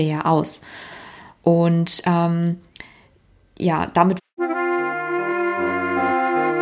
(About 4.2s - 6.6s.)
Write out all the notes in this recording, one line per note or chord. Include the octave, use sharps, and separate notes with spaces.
C4 F4
E4
F4
D#3
G3
F#2
C4
D#3